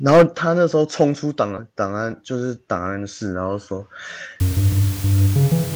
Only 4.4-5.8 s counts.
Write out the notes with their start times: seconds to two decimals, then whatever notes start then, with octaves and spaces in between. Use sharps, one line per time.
4.41 F#2
4.57 G2
4.72 G2
5.04 G2
5.36 C#3
5.51 E3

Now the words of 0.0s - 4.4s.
然后他那时候冲出档档案，就是档案室，然后说，